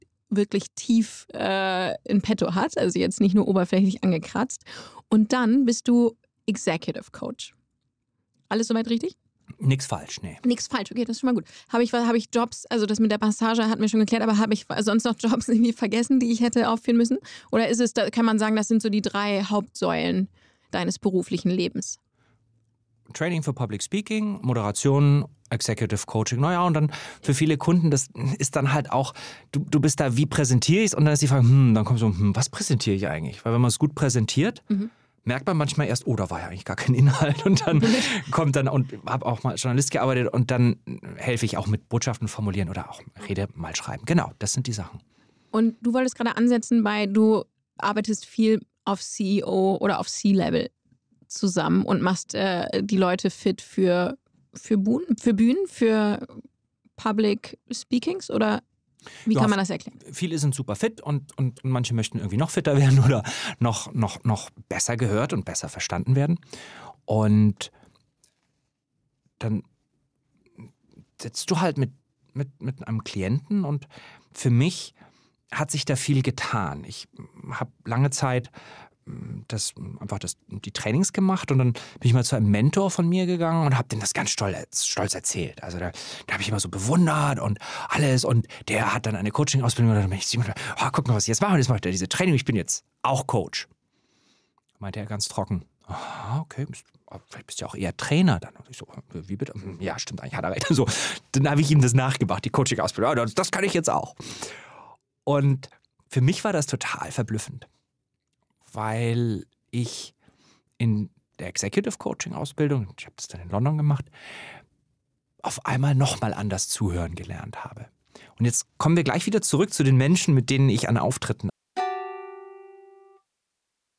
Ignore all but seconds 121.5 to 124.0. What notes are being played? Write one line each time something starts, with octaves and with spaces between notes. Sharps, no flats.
F#4 G4 A5